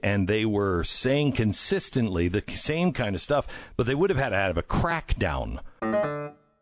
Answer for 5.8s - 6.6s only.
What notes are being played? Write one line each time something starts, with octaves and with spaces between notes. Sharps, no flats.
A2
G#3
D3